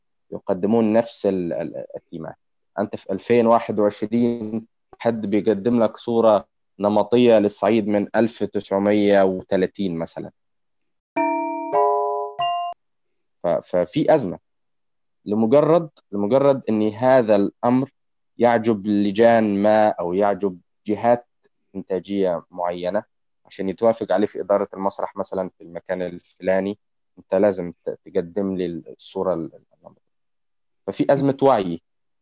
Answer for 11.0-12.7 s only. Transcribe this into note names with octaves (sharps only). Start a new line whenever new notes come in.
D4 E4 E5 A#5 D7
G#4 D5 F5 G#5 B5
F5 C6 F7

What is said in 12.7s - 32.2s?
ففي أزمة. لمجرد لمجرد إن هذا الأمر يعجب لجان ما أو يعجب جهات إنتاجية معينة عشان يتوافق عليه في إدارة المسرح مثلا في المكان الفلاني أنت لازم تقدم لي الصورة النمطيه ففي أزمة وعي.